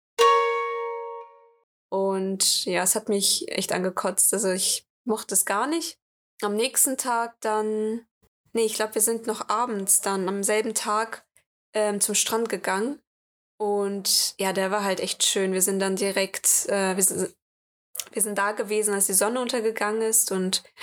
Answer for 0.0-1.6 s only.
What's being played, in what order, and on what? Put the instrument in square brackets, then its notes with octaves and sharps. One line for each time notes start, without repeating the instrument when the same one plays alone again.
[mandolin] A#4 C#5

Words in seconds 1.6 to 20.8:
Und ja, es hat mich echt angekotzt. Also ich mochte es gar nicht. Am nächsten Tag dann, nee, ich glaube, wir sind noch abends dann, am selben Tag ähm, zum Strand gegangen. Und ja, der war halt echt schön. Wir sind dann direkt, äh, wir, sind, wir sind da gewesen, als die Sonne untergegangen ist und